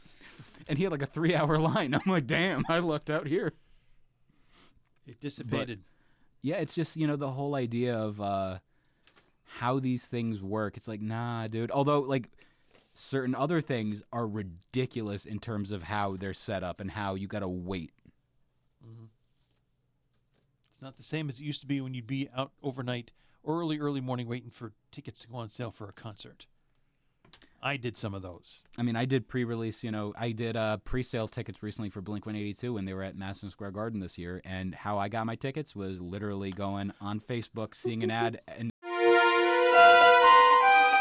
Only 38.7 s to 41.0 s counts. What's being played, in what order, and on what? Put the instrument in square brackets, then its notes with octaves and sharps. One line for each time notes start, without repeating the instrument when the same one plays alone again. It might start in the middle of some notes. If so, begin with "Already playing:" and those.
[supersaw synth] F4 A#4
B4
[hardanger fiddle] F5
A#5 C6
[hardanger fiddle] G5 [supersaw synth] D#6 D7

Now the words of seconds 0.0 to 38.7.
and he had like a three hour line. I'm like, Damn, I lucked out here. It dissipated. Yeah, it's just, you know, the whole idea of uh, how these things work. It's like, nah, dude. Although, like, certain other things are ridiculous in terms of how they're set up and how you got to wait. It's not the same as it used to be when you'd be out overnight, early, early morning, waiting for tickets to go on sale for a concert. I did some of those. I mean, I did pre-release. You know, I did uh, pre-sale tickets recently for Blink 182 when they were at Madison Square Garden this year. And how I got my tickets was literally going on Facebook, seeing an ad, and